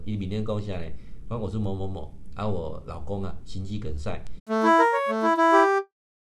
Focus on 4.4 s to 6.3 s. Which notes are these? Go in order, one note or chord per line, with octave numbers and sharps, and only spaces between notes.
A3
E4
A#4
C#5
A3
E4
E4
G4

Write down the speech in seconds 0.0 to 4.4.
以缅甸讲下来，反正我是某某某，啊，我老公啊心肌梗塞，